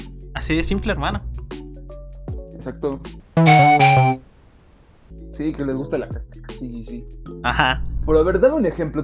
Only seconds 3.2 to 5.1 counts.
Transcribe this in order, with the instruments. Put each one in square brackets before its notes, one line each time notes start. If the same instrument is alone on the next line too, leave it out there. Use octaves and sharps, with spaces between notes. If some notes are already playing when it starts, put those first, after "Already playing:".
[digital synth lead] E3
[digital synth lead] D#3 [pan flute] F#5
[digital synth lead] C#3
D3
[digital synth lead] C#3 [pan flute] G5
[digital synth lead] C3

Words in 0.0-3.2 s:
Así de simple, hermano. Exacto.